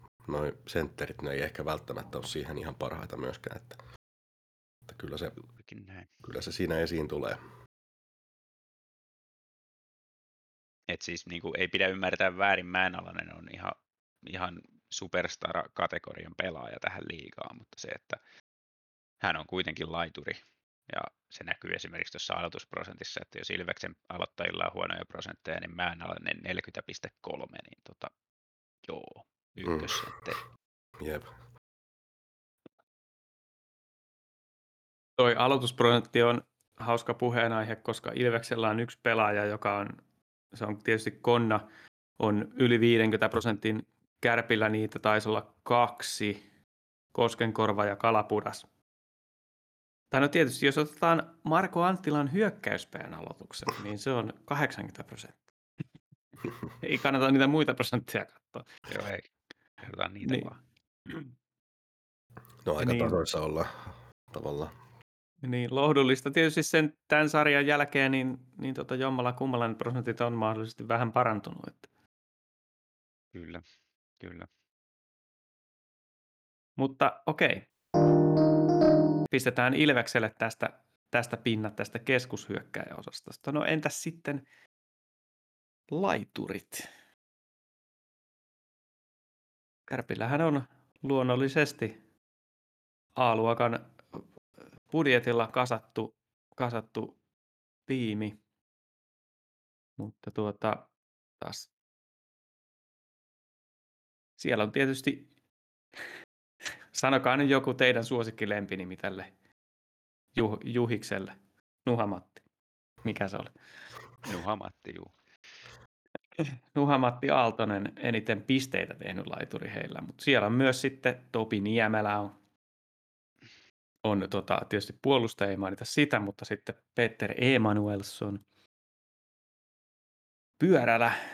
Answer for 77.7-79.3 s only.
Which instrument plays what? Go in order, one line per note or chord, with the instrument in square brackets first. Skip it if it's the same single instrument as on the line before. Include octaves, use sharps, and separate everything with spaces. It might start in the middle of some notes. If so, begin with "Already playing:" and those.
[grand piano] D#3 G3 D4 [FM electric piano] F4
[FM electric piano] D#4
F4
[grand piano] D#3 G3 D4 [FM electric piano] D#4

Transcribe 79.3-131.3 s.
pistetään Ilvekselle tästä, tästä pinnat tästä keskushyökkäjäosastosta. No entäs sitten laiturit? Kärpillähän on luonnollisesti A-luokan budjetilla kasattu, kasattu tiimi. Mutta tuota, taas siellä on tietysti, sanokaa nyt joku teidän suosikkilempinimi tälle Juh, Juhikselle. Nuhamatti. Mikä se oli? Nuhamatti, juu. Nuhamatti Aaltonen eniten pisteitä tehnyt laituri heillä, mutta siellä on myös sitten Topi Niemelä on, on tota, tietysti puolustaja, ei mainita sitä, mutta sitten Peter Emanuelsson. Pyörällä,